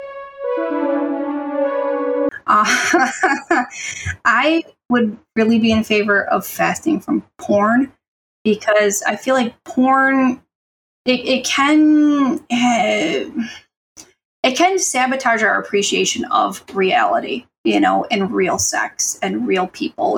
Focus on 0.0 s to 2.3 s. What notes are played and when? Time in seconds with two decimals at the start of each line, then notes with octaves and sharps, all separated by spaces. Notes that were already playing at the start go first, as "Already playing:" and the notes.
Already playing: C#5
0.44 B4
0.57 E4
0.70 D4
0.82 C#4
0.95 D4
1.09 C#4
1.22 D4
1.35 C#4
1.48 D4
1.57 C#5
1.64 B4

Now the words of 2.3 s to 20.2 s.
Uh, I would really be in favor of fasting from porn because I feel like porn it, it can uh, it can sabotage our appreciation of reality you know and real sex and real people